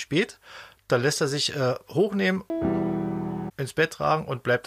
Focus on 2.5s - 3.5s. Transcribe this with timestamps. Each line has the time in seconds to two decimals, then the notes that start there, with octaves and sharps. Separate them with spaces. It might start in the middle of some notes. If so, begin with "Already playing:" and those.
Already playing: E4
2.61 E1 E2 E3 G3